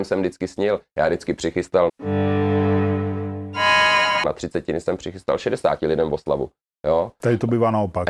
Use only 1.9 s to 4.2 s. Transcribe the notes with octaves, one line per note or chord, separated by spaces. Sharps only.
G2 D3
D#5 F#5 G#5 B5 C6 F6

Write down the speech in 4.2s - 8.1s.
na 30, jsem přichystal 60 lidem oslavu. Jo. Tady to bývá naopak.